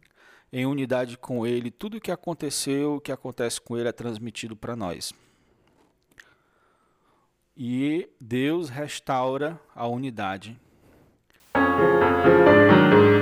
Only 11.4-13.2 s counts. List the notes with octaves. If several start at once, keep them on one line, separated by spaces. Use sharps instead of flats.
F2 C#4 C#5
C#3 F3
F2
C#3 F3
G#2 D4 D5
D#3 F#3
G#2